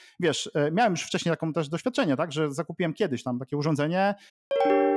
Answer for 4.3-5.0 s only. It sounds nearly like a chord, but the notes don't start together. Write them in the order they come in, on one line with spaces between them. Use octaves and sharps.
C#5 A#4 G5 D4 G4